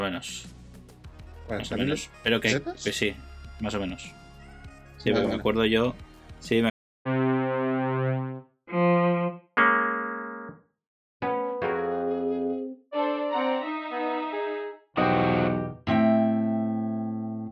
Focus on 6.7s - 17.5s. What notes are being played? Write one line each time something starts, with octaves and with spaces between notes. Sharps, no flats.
C3
F3
G#3 A#3 C#4
B3 C#4
F2 F#4 G#4 A#4 C#5
D4 A4 C5 D5
C4 F#5 A#5
D#4 E5
B3
G#4
B1 E2 B2 F3 F#4 G4 D#5
A2 C4 E5 G5